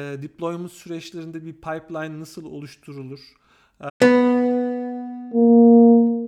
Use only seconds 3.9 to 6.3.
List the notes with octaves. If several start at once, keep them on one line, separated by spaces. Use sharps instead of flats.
B3
A#3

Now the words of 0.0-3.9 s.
deployment süreçlerinde bir pipeline nasıl oluşturulur,